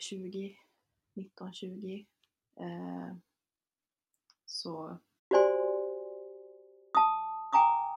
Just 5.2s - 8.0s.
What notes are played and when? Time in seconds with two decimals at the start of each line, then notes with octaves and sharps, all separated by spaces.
5.31 F#4 G4 C5 D5 G#5 C6
6.95 A5 D#6
7.53 G5 G#5 A#5 D6 D#6